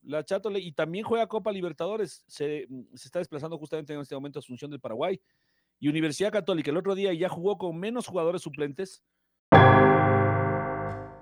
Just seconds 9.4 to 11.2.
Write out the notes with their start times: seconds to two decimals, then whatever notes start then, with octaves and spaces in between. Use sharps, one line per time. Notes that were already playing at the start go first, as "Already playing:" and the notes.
9.52 G#1 C3 G5 G#6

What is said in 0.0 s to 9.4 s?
La Chato y también juega Copa Libertadores. Se, se, está desplazando justamente en este momento a Asunción del Paraguay. Y Universidad Católica el otro día ya jugó con menos jugadores suplentes.